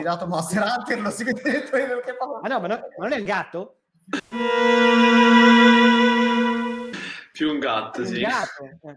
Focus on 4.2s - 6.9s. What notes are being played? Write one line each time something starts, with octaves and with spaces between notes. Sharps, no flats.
A#3 B4